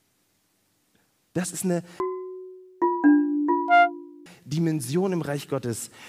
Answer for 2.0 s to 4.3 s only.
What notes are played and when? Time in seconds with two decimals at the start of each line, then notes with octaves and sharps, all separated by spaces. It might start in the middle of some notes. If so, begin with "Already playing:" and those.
Already playing: F#4
2.82 F4
3.04 D4
3.48 F4
3.70 F5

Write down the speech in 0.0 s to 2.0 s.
Das ist eine